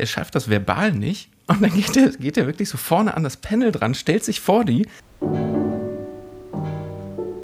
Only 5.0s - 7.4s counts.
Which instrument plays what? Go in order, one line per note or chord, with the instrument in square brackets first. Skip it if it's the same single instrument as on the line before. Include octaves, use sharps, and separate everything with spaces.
[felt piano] A1 G2 D#3 A3 C4 [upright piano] D4 F#4
[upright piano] D4 F#4
[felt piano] G2 D#3 G3
[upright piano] F#4 A4